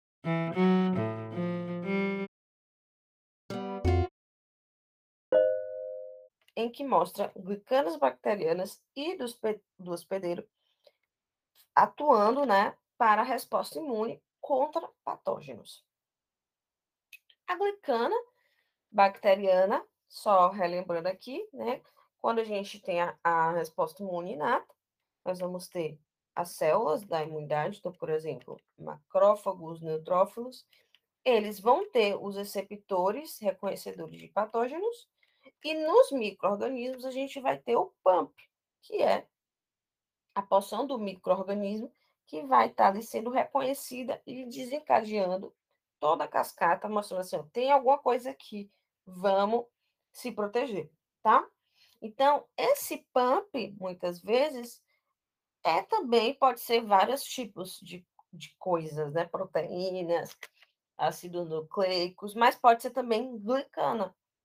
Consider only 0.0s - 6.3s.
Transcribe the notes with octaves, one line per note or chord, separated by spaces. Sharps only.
E3
F#3
A2
F3
G3
G3 B3
F2 F4 F#4
C5 D#5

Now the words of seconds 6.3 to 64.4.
em que mostra glicanas bacterianas e do, do hospedeiro atuando, né, para a resposta imune contra patógenos. A glicana bacteriana, só relembrando aqui, né, quando a gente tem a, a resposta imune inata, nós vamos ter as células da imunidade, então, por exemplo, macrófagos, neutrófilos, eles vão ter os receptores reconhecedores de patógenos, e nos micro-organismos a gente vai ter o PAMP, que é a porção do microorganismo que vai estar ali sendo reconhecida e desencadeando toda a cascata, mostrando assim, tem alguma coisa aqui, vamos se proteger, tá? Então, esse pump, muitas vezes, é também, pode ser vários tipos de, de coisas, né? Proteínas, ácidos nucleicos, mas pode ser também glicana,